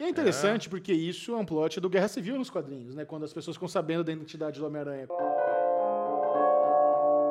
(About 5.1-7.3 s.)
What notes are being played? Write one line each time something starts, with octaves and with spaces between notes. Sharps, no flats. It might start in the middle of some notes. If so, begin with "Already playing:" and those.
Already playing: F3
D3 C5
B4
F3 C5
G#3
D3
C5
D3 C#5
D3
D3